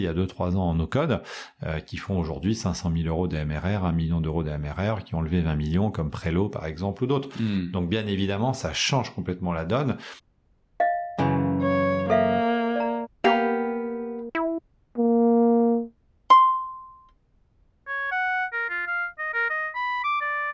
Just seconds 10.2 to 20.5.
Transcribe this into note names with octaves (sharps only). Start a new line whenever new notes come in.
D#5 F5
F#2 C#3 E3
C#5
A#3 A4 E5 F5
D5 A#5
A#3 B3 G4 F5
E4
A#3
C6
C#5
F#5
A#4
F4
F5
D#5
A#4
D#5
B5
D6
D5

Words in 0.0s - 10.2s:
il y a 2-3 ans en no-code, euh, qui font aujourd'hui 500 000 euros d'AMRR, 1 million d'euros d'AMRR, qui ont levé 20 millions comme Prelo par exemple ou d'autres. Hmm. Donc bien évidemment, ça change complètement la donne.